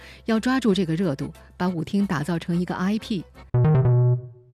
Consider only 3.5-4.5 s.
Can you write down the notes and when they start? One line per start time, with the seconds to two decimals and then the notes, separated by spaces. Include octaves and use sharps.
3.54 B2
3.64 D#3
3.75 C3
3.85 B2